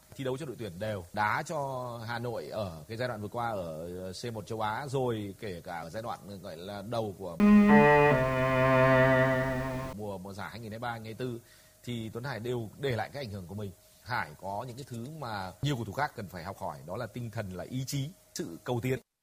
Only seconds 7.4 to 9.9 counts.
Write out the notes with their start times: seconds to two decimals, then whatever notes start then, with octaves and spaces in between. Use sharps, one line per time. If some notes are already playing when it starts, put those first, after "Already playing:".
Already playing: G#3
7.69 D3
8.10 C3